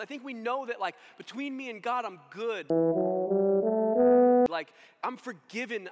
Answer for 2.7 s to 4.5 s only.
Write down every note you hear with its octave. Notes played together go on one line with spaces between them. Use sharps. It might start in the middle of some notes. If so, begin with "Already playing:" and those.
Already playing: E3
F#3
G3
A3
B3